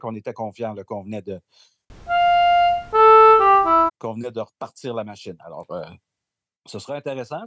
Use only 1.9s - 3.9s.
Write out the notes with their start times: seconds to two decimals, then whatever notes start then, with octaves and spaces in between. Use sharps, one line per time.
2.09 F5
2.94 A4
3.40 G4
3.66 E4